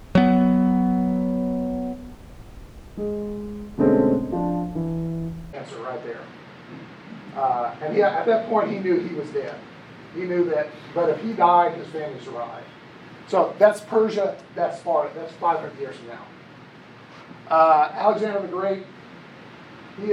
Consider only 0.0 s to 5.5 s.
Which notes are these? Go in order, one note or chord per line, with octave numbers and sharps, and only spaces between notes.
F#3 B3
G#3
B2 D3 G#3 A3 C4 C#4
F3 D4
E3